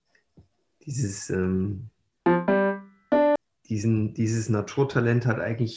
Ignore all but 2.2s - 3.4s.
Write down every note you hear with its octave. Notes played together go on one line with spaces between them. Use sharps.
F3
G3
D4